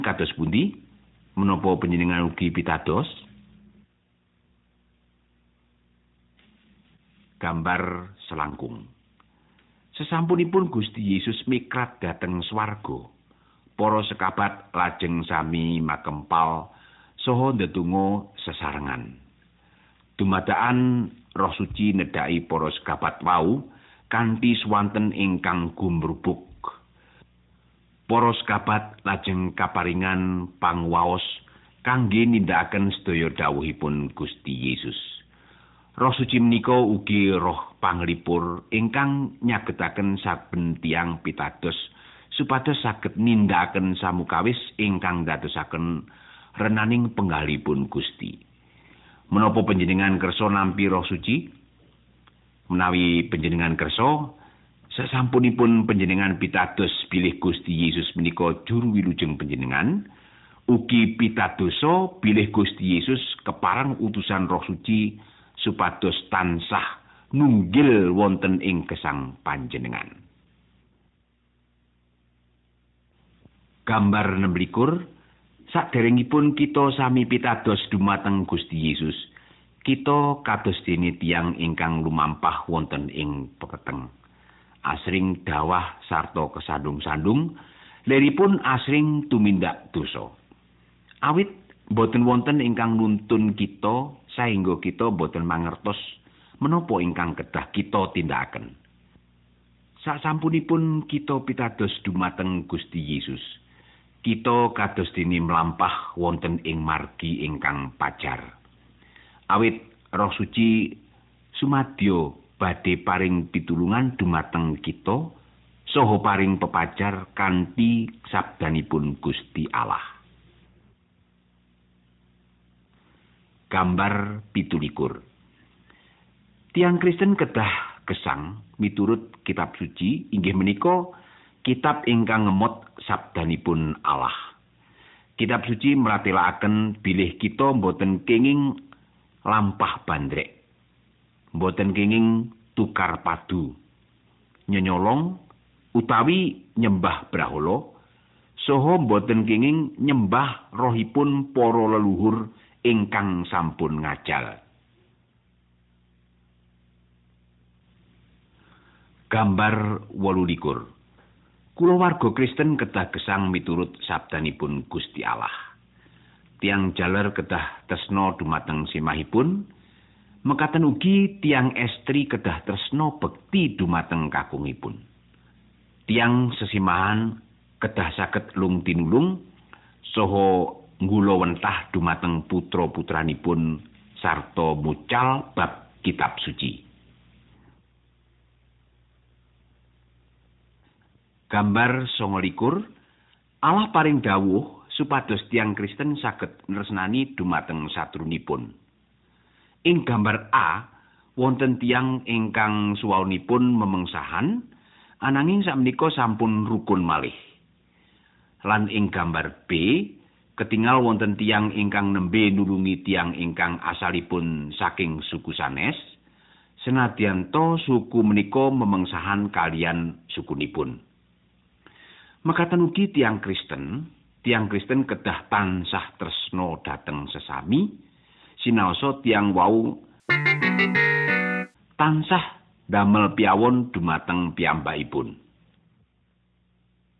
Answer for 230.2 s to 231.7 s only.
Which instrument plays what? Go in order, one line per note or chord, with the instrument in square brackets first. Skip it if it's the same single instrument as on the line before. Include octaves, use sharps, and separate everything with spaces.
[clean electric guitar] D3 F4
F4 G4
F#3 B3 D4 F#4 G#4
G4 A4
D3 G#4 A#4
F#3 B3 D4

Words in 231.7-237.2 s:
tansah damel piawon dumateng piyambakipun.